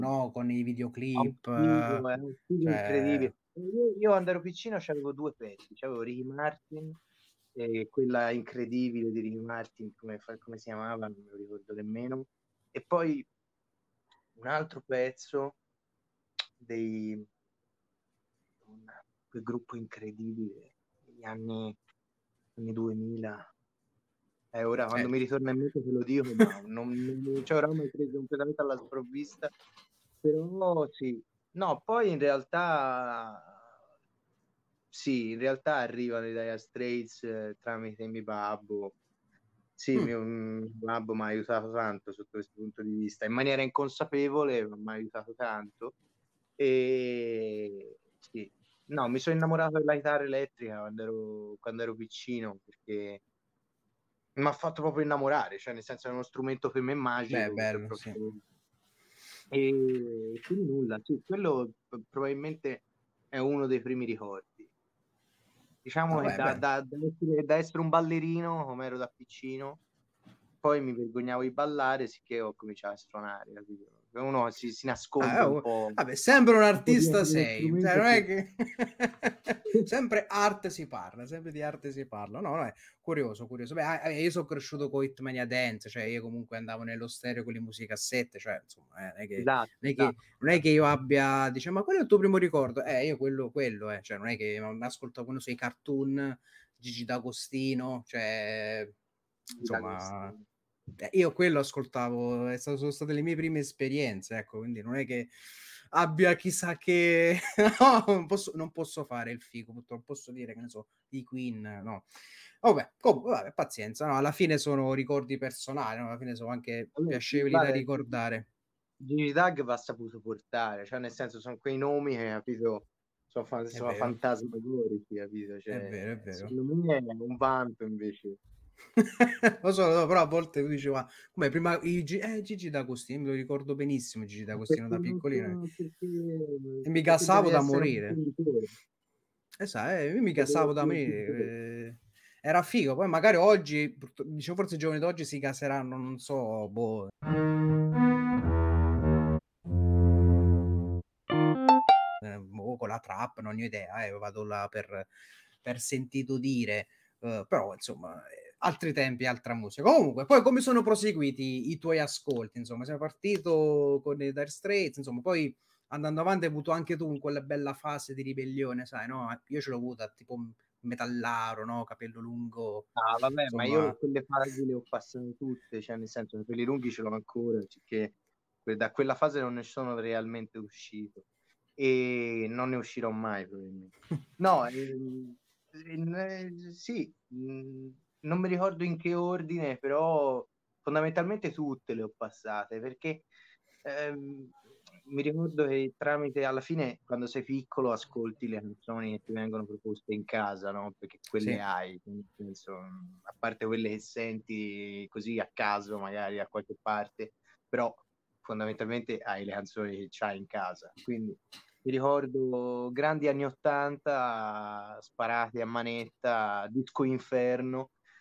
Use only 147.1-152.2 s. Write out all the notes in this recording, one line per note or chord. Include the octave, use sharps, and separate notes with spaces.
D#3
B3
E2
D#2
F2
D#3 F4 D5
C4
A5
F5 G5